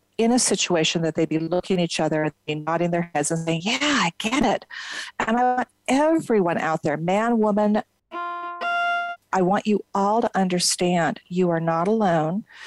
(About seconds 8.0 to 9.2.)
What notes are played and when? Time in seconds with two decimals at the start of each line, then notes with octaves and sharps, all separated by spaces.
8.12 F4
8.61 F5